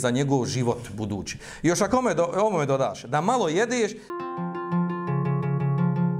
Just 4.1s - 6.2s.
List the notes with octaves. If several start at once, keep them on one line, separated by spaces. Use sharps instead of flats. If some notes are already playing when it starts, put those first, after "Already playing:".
Already playing: F4
C4
F3
F4
F3
F4
C#3
C#3
C#3
C#3
F3
F3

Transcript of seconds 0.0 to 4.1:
za njegov život budući. I još ako me, do, ovo me dodaš, da malo jedeš